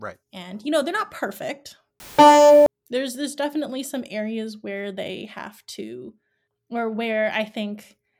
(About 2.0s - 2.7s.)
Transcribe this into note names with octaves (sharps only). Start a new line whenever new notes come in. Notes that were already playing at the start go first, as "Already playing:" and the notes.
D4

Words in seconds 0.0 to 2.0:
Right. And you know they're not perfect.